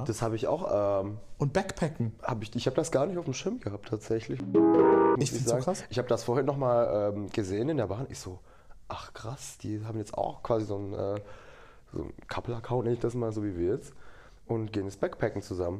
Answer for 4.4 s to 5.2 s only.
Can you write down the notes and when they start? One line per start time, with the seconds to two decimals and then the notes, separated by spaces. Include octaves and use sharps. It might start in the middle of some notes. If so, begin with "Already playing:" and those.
Already playing: A#2 G3 C#4
4.55 E4 G#4
4.74 B4
4.79 G4 A#4
4.92 A#4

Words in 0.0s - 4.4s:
Das habe ich auch. Ähm, und Backpacken. hab ich ich habe das gar nicht auf dem Schirm gehabt, tatsächlich.